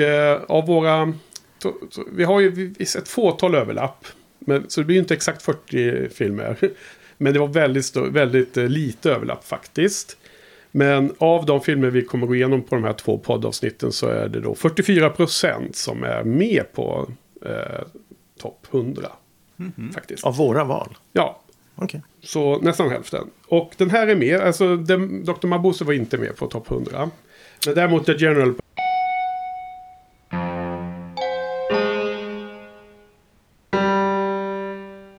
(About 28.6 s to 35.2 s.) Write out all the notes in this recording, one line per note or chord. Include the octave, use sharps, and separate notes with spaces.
F#5
F2
C5 F#5 G#5
G#3 G#4 A5
G3